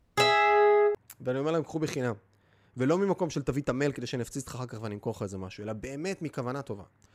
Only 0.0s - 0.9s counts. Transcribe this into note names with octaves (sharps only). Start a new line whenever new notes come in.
G#4 E5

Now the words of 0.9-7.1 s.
ואני אומר להם, קחו בחינם. ולא ממקום של תביא את המייל כדי שאני אפציץ לך אחר כך ואני אמכור לך איזה משהו, אלא באמת מכוונה טובה.